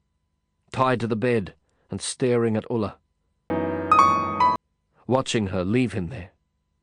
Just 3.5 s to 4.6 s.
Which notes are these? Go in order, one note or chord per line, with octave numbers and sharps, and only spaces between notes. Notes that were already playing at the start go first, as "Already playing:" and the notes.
Already playing: F#2 E3 B3 D#4
D#6
C#6
B5